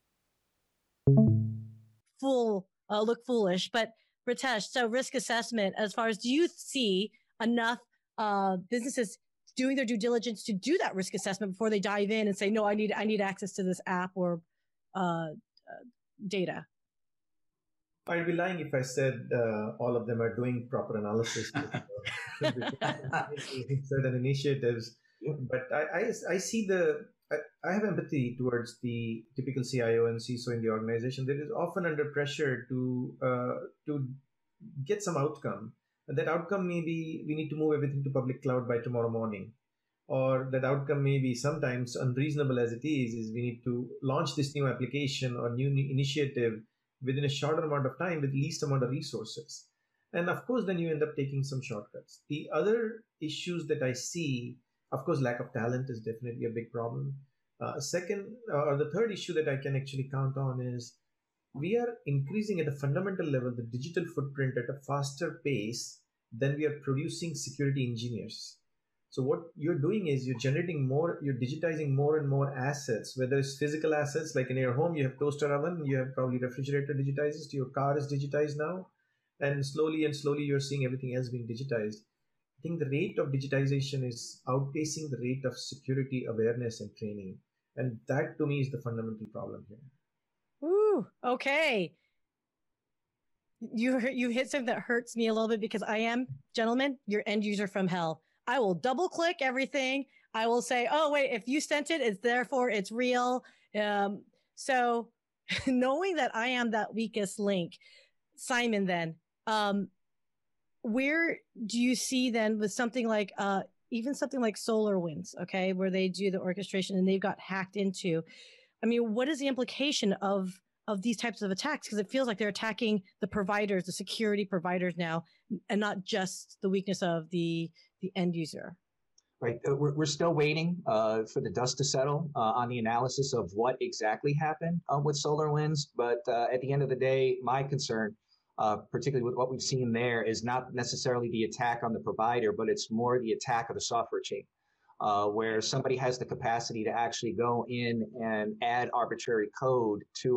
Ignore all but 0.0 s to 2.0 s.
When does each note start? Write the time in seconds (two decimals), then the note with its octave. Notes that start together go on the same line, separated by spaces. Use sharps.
1.07 C#3
1.17 A3
1.27 A2